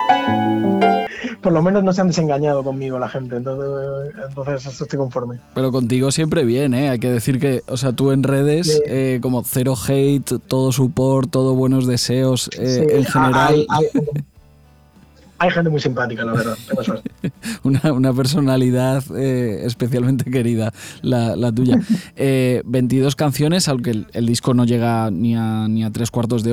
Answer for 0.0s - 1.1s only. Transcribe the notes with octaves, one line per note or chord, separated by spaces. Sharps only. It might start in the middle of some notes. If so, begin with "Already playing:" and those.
Already playing: A5 B5
C#4 F#5 G#5
A2
E4
G3
A4 F5 G5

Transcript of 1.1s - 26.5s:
por lo menos no se han desengañado conmigo la gente. Entonces, entonces estoy conforme. Pero contigo siempre bien, ¿eh? Hay que decir que, o sea, tú en redes, eh, como cero hate, todo support, todo buenos deseos eh, sí, en general. Hay, hay, hay, gente muy simpática, la verdad. una, una, personalidad eh, especialmente querida, la, tuya. 22 canciones, aunque el, el, disco no llega ni a, ni a tres cuartos de